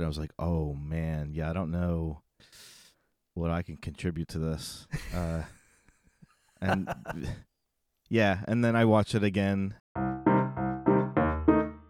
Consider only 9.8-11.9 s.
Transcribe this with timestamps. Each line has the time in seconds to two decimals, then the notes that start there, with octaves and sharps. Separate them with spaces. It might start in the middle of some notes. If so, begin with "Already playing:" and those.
9.95 C2
10.26 C3 D#3 G3
10.57 C2
10.86 C3 D#3 G3
11.17 D#2
11.48 D#3 A3 D#4